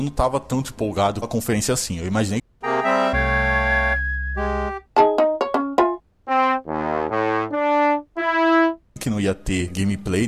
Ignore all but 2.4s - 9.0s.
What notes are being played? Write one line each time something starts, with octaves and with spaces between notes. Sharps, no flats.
C3 A#3 G#4 G5 A#5
G3 C4 E5
C2 A3 C#5 F5 G5 G#6
G#3 G4
D#4 G#4 A5
D#4
C#5
C#4
F4 E5 G#5
C4
D#2
A2
D4
E4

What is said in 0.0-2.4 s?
não tava tanto empolgado com a conferência assim. Eu imaginei